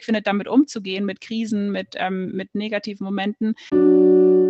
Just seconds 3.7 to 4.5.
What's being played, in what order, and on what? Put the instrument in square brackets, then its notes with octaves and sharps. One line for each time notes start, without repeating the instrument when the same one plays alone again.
[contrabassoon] F#3 [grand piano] D4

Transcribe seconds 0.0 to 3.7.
findet, damit umzugehen, mit Krisen, mit, ähm, mit negativen Momenten,